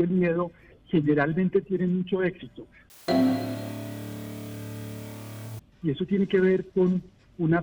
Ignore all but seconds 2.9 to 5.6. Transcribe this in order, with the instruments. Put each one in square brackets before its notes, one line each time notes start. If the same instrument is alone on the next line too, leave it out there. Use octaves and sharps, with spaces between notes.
[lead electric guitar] A2 D4 [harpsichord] F3 F#3 C4 [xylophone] E5